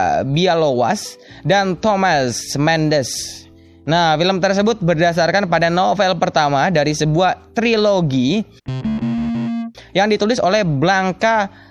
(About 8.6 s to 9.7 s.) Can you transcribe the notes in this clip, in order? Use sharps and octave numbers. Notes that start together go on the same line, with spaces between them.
C3
D2 A3
C3 A#3
D2
C3